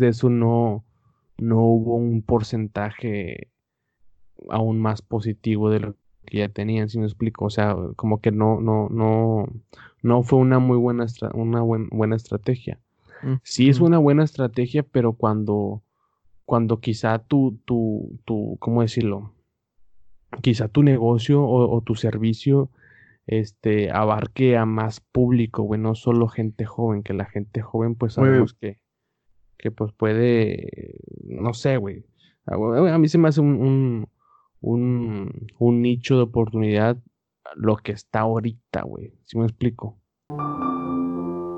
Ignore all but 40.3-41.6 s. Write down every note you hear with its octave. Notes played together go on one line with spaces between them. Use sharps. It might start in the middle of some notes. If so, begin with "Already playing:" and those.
Already playing: D3
D6
F2
D6
F2
F3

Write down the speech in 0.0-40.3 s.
de eso no, no hubo un porcentaje aún más positivo de lo que ya tenían, si me explico. O sea, como que no, no, no, no fue una muy buena, una buena estrategia. Sí es una buena estrategia, pero cuando, cuando quizá tu, tu, tu, ¿cómo decirlo? Quizá tu negocio o, tu servicio este, abarque a más público, güey, no solo gente joven, que la gente joven pues sabemos que, que pues puede, no sé, güey, A mí se me hace un, un, un, nicho de oportunidad lo que está ahorita, güey. ¿Sí me explico?